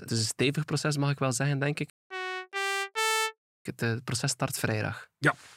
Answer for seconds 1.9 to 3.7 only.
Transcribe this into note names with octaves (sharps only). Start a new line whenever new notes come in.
F#4
G4
A4